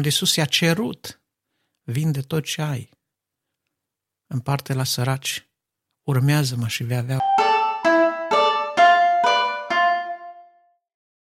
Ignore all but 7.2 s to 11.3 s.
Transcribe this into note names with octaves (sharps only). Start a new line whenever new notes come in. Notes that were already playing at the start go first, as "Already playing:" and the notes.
Already playing: G5
A4 D5
E4
A4 D5
F4 F5
B4 D5
F4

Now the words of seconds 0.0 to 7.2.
Isus i-a cerut, vinde tot ce ai, împarte la săraci, urmează-mă și vei avea